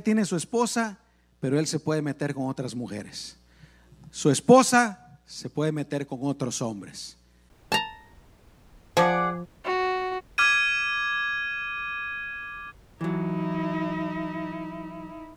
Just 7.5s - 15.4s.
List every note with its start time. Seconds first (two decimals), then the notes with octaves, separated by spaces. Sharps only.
7.72 A5 A#5
8.97 F3 G#4 D5 F#5
9.65 F#4
10.38 D6 F6 G#6 D#7
13.01 E3 F#3 D#4 E4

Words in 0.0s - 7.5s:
tiene su esposa, pero él se puede meter con otras mujeres. Su esposa se puede meter con otros hombres.